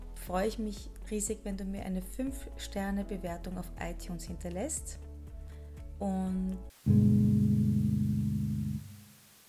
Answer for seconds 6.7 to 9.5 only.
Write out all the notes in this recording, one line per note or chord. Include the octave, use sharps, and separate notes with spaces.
D2 G2 B2 G#3